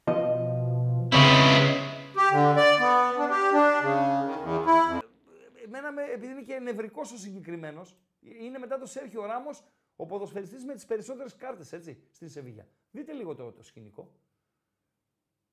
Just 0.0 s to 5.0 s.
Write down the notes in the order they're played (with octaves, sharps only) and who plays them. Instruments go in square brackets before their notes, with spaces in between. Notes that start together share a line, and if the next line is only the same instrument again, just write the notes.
[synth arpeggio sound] B2 F3 [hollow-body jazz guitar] D#5
[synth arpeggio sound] C#3 C#5 B6 [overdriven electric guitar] G#3 E4 [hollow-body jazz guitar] B3 C4
[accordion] G4
D3
D5
B3
D4
G4
D4
C#3
D#3
E2
E4
F2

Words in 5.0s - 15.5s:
εμένα με, επειδή είναι και νευρικός ο συγκεκριμένος, είναι μετά το Σέρχιο Ράμος ο ποδοσφαιριστής με τις περισσότερες κάρτες, έτσι, στην Σεβίγια. Δείτε λίγο το, το σκηνικό.